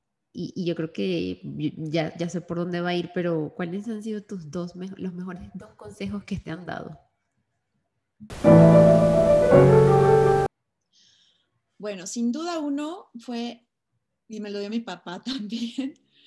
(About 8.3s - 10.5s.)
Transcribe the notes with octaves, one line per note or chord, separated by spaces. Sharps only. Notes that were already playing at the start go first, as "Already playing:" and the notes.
A2 E3 B3 D5
E5
D5
E5
D5
E5
D5
B4
F#2 C#3 F#3 C#5
A4
G4
G4
A4
G4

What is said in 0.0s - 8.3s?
y, yo creo que ya, ya sé por dónde va a ir, pero ¿cuáles han sido tus dos, los mejores dos consejos que te han dado?